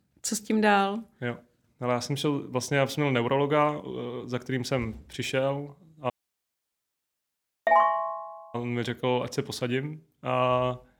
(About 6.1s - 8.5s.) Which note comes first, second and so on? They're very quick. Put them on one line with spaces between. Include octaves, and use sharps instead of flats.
E5 G#5 C6 C#6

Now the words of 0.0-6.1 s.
co s tím dál? Jo. Ale já jsem šel, vlastně já jsem měl neurologa, eh, za kterým jsem přišel a